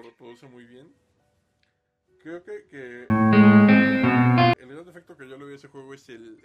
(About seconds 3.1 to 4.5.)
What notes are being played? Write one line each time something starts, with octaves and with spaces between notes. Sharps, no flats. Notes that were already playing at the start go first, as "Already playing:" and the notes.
Already playing: A2
G#3
C4
B2
F4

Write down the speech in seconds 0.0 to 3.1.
reproduce muy bien. Creo que, que